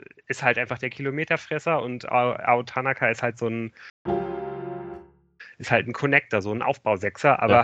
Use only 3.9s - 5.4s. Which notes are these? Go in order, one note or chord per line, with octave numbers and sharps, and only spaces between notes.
C#2 F3 F#3 F4 G4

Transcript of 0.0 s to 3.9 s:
ist halt einfach der Kilometerfresser und Ao Tanaka ist halt so ein,